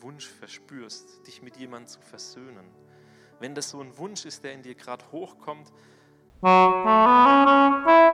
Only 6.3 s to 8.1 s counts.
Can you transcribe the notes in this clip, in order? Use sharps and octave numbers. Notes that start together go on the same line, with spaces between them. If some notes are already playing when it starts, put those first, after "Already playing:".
F#3
A3
B3
C#4
C#4
E4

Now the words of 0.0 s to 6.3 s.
Wunsch verspürst, dich mit jemandem zu versöhnen, wenn das so ein Wunsch ist, der in dir gerade hochkommt,